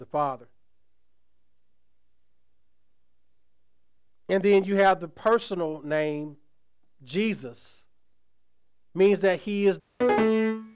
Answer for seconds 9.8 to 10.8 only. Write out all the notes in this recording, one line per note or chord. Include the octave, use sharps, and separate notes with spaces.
B3
G#4
A3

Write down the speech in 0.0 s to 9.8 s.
the Father. And then you have the personal name Jesus means that he is